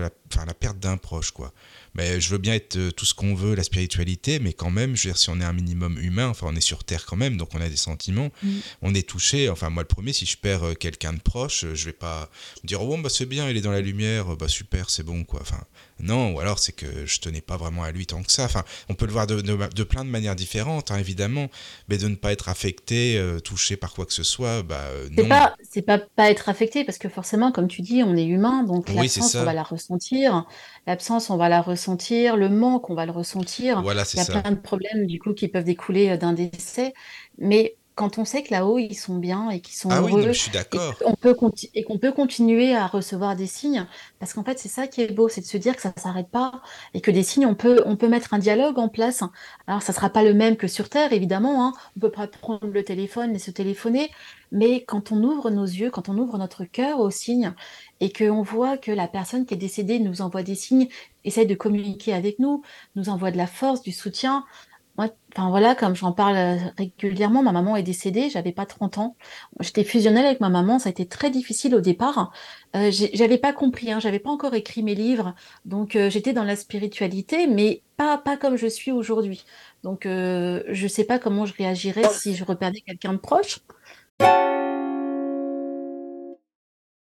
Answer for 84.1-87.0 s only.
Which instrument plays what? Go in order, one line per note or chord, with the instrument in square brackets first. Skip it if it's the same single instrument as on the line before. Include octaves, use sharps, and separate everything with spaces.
[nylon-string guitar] C#4 F4 G4 A#4 F#5 A5